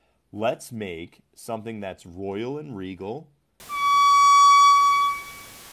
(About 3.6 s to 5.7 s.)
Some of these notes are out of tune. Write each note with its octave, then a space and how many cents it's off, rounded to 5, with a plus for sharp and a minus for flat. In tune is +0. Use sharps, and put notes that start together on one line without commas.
C#6 +40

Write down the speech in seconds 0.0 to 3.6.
let's make something that's royal and regal.